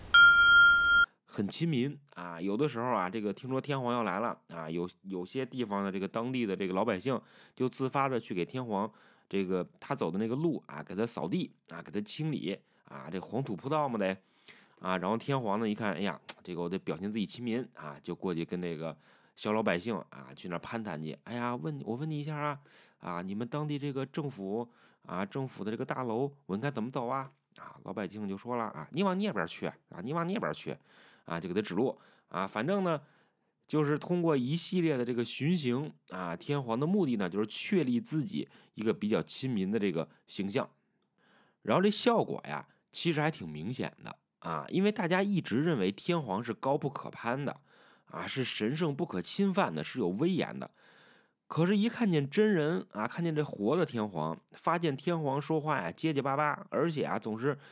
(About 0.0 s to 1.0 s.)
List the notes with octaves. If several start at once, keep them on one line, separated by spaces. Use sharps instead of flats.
F6